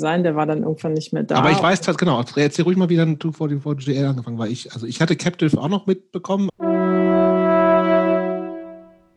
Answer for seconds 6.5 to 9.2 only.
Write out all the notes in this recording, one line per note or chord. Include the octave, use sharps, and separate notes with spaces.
F#3 E4